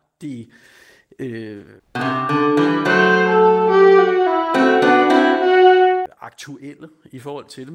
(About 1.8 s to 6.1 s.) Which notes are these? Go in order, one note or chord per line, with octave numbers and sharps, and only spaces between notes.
B2
C3
D3
E3 G3
F#3 A3 C5
A4
G4
F#4
E4
A3 C4 F#4
B3 D4
C4 E4
F#4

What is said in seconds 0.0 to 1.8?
de øh,